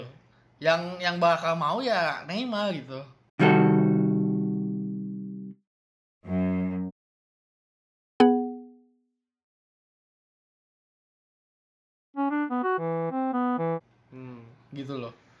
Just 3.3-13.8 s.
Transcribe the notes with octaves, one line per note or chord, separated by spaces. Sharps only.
C3 D#3 G3 F4 F#4 A4
F#2
B3 G#4 F#5
C#4
D4
B3
F#4
E3
C4
B3
E3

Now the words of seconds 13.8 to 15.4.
Hmm. Gitu loh.